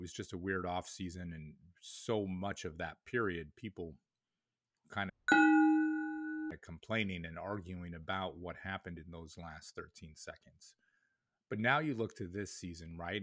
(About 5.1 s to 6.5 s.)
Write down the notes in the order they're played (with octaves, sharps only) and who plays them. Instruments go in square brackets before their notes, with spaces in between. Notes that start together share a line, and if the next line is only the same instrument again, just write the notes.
[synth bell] D#4 F#6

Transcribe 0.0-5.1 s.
was just a weird off season and so much of that period people kind